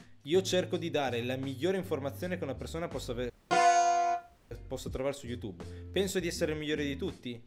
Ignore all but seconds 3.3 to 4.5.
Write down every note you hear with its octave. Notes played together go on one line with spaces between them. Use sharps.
B3 F4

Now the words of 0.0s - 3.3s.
Io cerco di dare la migliore informazione che una persona possa,